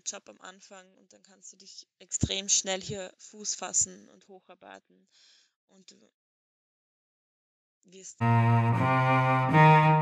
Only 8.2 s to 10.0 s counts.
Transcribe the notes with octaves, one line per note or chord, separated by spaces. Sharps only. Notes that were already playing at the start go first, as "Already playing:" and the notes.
Already playing: A#2
C3
D#3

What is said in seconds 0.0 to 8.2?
Job am Anfang und dann kannst du dich extrem schnell hier Fuß fassen und hocharbeiten. Und du wirst